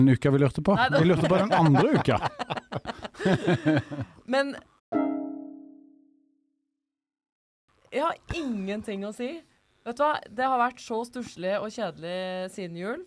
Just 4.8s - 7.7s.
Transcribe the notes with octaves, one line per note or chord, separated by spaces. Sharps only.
C#4 D#4 G#4 E5 F5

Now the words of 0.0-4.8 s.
den uka vi lurte på. Nei, Vi lurte på den andre uka. Men